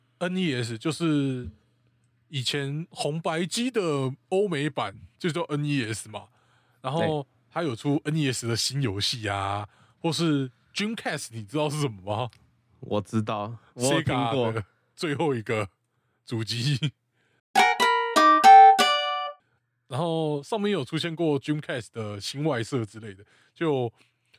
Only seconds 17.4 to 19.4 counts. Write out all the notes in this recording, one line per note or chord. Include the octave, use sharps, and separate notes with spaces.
A#4 F#5 G#5
A#4 B5
D#4 D6
A4 G5
D5 F#5